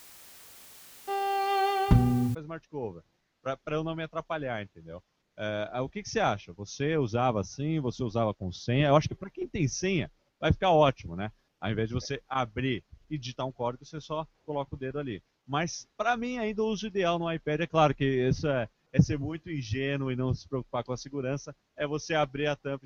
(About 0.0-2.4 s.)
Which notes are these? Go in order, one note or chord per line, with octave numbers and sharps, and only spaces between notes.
G4
B2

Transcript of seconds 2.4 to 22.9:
a Smart Cover, para eu não me atrapalhar, entendeu? É, o que, que, você acha? Você usava assim, você usava com senha? Eu acho que para quem tem senha, vai ficar ótimo, né? Ao invés de você abrir e digitar um código, você só coloca o dedo ali. Mas para mim ainda o uso ideal no iPad é claro que isso é é ser muito ingênuo e não se preocupar com a segurança, é você abrir a tampa